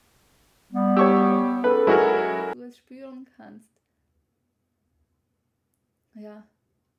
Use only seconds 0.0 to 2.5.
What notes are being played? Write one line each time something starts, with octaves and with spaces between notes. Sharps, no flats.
G3 B3
G4 C#5 C#6 E6
C#4 G#4 A4 B4
F#3 G#3 E4 F#4 A#4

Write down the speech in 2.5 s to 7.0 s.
du es spüren kannst. Ja,